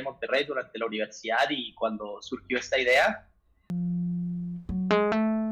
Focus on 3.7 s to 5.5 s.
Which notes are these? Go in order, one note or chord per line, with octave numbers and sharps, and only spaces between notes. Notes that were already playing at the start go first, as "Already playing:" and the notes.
Already playing: F3
F#3
G#3
A3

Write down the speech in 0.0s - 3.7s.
Monterrey, durante la universidad y cuando surgió esta idea,